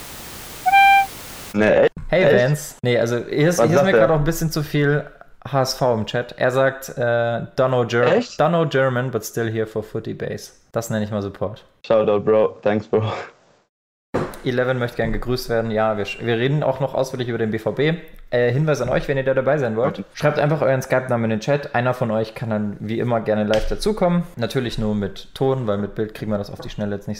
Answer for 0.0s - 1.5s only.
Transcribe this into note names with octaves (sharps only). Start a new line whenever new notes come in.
F#5
G5